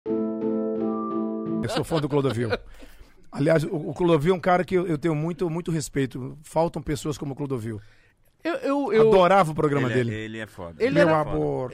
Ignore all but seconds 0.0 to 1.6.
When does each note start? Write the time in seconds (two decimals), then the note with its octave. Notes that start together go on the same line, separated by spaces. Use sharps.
0.06 A3 C4 E4 A4
0.41 A3 C4 E4 A4
0.75 A3 E4 G4
1.10 A3 E4 G4
1.46 E3 A3 E4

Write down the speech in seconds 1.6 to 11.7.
Eu sou fã do Clodovil. Aliás, o, o Clodovil é um cara que eu, eu tenho muito, muito respeito. Faltam pessoas como o Clodovil. Eu, eu, eu- Adorava o programa ele, dele. É, ele é foda. Ele Meu era- amor.